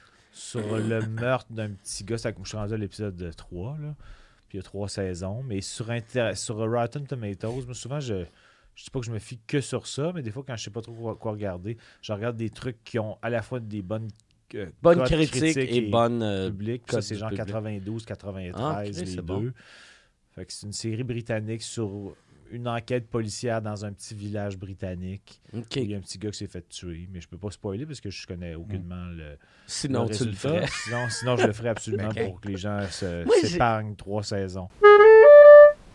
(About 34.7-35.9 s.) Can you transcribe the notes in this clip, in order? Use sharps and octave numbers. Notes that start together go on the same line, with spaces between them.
G#4
G#4
A4
D5
D5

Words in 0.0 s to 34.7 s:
sur le meurtre d'un petit gars. Ça, je suis rendu à l'épisode 3, là. Puis il y a trois saisons. Mais sur, Inter- sur Rotten Tomatoes, moi, souvent, je je dis pas que je me fie que sur ça, mais des fois, quand je sais pas trop quoi, quoi regarder, je regarde des trucs qui ont à la fois des bonnes euh, Bonne critique et, bonne. euh, public. Ça, cote c'est genre public. 92, 93, Ah, les deux. bon. Fait que c'est une série britannique sur une enquête policière dans un petit village britannique. Où Il y a un petit gars qui s'est fait tuer, mais je peux pas spoiler parce que je connais aucunement le, Sinon, le tu le ferais. Sinon, sinon, je le ferai absolument pour que les gens s'épargnent trois saisons.